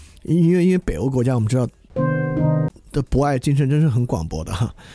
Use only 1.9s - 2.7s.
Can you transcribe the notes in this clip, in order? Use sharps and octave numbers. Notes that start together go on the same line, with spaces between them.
C3 D#3 B3 D4 C5
C3 D#3 B3 D4 D#4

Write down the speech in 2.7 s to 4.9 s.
的博爱精神真是很广博的哈，